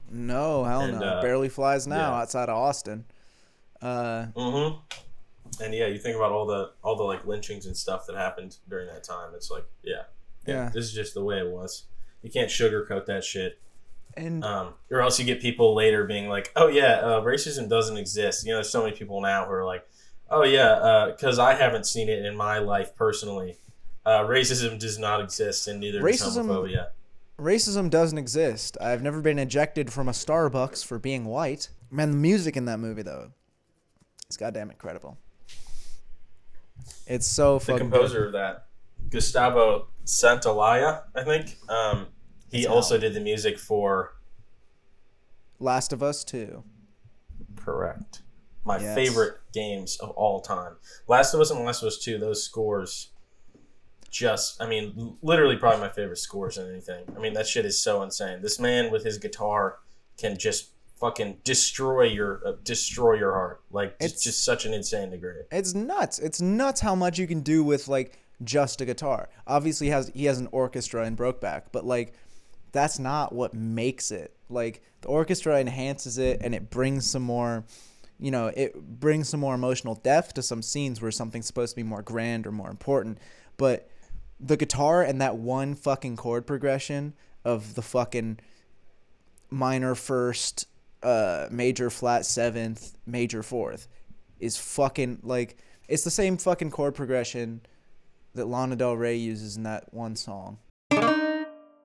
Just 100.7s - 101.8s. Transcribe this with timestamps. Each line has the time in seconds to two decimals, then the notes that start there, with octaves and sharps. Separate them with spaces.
100.91 D4
100.97 G#3
101.02 A#3
101.07 D#4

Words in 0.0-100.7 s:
No, hell And, no. uh, Barely flies now outside of Austin. Uh, Mm-hmm. And yeah, you think about all the all the like lynchings and stuff that happened during that time. It's like, yeah, Yeah. This is just the way it was. You can't sugarcoat that shit. And Um, or else you get people later being like, "Oh yeah, uh, racism doesn't exist." You know, there's so many people now who are like, "Oh yeah, because I haven't seen it in my life personally. Uh, racism does not exist, and neither does Racism- homophobia." racism doesn't exist. I've never been ejected from a Starbucks for being white. Man, the music in that movie though, it's goddamn incredible. It's so The fucking composer of that, Gustavo Santaolalla, I think. Um, he It's also Al. did the music for. Last of Us too. correct my Yes. favorite games of all time. Last of Us and Last of Us Two. Those scores, just I mean, literally probably my favorite scores in anything. I mean, that shit is so insane. This man with his guitar can just fucking destroy your uh, destroy your heart. Like it's It's- just such an insane degree. It's nuts. It's nuts how much you can do with like just a guitar. Obviously, he has he has an orchestra in Brokeback, but like that's not what makes it. Like the orchestra enhances it and it brings some more, you know, it brings some more emotional depth to some scenes where something's supposed to be more grand or more important. But the guitar and that one fucking chord progression of the fucking minor first, uh, major flat seventh, major fourth is fucking like it's the same fucking chord progression that Lana Del Rey uses in that one song.